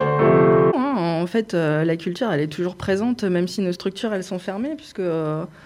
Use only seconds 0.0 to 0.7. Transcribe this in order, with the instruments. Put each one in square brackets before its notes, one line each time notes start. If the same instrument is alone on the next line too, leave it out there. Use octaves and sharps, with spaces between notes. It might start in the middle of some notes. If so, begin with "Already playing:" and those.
Already playing: [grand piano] D2 C5
C3 F3 A3